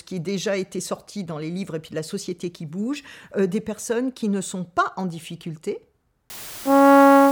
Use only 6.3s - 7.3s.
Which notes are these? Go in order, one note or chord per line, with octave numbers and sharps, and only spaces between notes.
C#4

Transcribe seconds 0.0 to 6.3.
qui a déjà été sorti dans les livres et puis de la société qui bouge, euh, des personnes qui ne sont pas en difficulté,